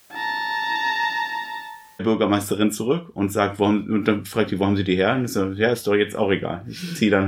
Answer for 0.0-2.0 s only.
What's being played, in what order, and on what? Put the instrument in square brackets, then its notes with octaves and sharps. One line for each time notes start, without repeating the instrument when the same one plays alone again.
[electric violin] A5 A#5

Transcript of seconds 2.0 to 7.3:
Bürgermeisterin zurück und sagt, warum, und dann fragt die, wo haben sie die her? Und ich so, ja, ist doch jetzt auch egal. Ich ziehe dann